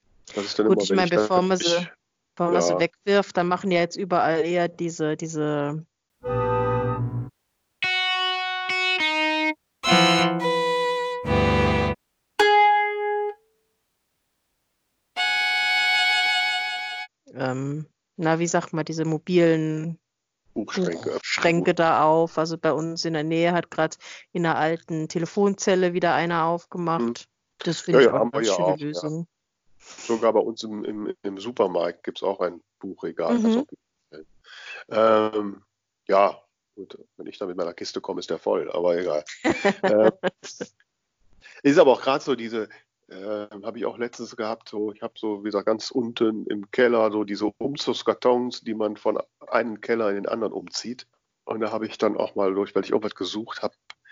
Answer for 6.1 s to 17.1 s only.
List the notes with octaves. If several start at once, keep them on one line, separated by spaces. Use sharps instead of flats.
A#1 B2 G4 B4 A5 D#6
F#4
F#4
D#4
E3 F3 F4 F#5 C6 E6
B4
D2 G2 E3 B3 G4
G#4
F#5 G#5